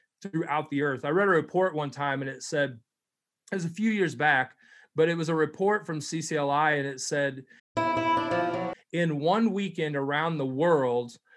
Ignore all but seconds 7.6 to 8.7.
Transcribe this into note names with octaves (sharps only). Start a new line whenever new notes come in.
E4
E4
D4
F3
F#3